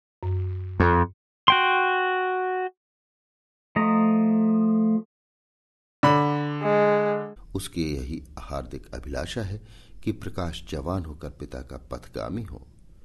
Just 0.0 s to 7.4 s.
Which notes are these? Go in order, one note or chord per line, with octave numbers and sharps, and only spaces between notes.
F#2
F2
F#4 G5 C6
F3 A3 D#5 A#5
D3 B5
G#3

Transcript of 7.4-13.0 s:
उसकी यही हार्दिक अभिलाषा है कि प्रकाश जवान होकर पिता का पथगामी हो।